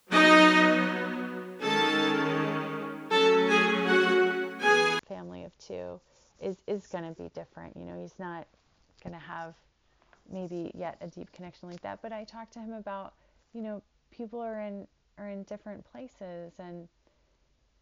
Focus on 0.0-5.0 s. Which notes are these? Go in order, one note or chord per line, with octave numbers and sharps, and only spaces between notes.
F#3 B3 D#4 D#5
D#3 G#3 C#4 A4 A5
F#3 A3 C#4 A4 A5
G#4 G#5
F#4 F#5
E3 B3 G#4 G#5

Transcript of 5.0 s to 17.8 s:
family of two is is going to be different. You know, he's not going to have maybe yet a deep connection like that. But I talked to him about, you know, people are in are in different places and